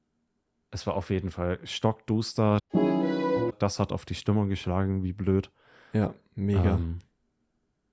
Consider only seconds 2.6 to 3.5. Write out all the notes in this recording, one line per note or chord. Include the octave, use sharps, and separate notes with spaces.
D#3 F#3 C#4 E4 G#4
B4
A#2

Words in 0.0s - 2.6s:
Es war auf jeden Fall stockduster.